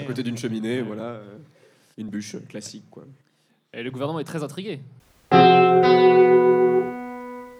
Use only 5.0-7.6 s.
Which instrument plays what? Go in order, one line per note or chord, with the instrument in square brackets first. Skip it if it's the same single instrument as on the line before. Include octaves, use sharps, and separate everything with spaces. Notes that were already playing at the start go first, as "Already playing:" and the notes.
[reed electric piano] C3 F3 G#4 [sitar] C4 [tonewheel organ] F#4 [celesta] F#5
[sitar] B3